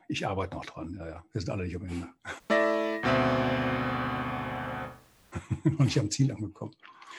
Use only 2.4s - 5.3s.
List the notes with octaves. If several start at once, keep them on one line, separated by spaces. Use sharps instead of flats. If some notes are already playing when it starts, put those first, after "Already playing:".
A3 E4 D5 E5 A#6
G#1 D2 B2 C4 E5